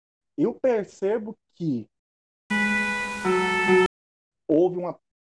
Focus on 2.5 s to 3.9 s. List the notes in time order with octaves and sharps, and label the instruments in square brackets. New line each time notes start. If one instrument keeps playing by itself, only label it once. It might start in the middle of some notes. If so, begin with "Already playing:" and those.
Already playing: [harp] G#3 [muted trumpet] B4
[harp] F#3 [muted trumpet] A4
[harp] F#3